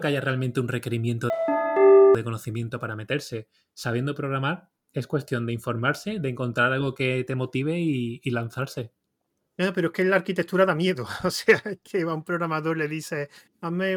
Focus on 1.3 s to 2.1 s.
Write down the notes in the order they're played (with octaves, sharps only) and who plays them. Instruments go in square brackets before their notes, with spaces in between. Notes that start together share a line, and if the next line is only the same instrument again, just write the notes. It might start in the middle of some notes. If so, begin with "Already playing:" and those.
Already playing: [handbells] E5
D4
G4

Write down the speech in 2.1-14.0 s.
de conocimiento para meterse. Sabiendo programar, es cuestión de informarse, de encontrar algo que te motive y lanzarse. Pero es que la arquitectura da miedo. O sea, es que va un programador le dice, hazme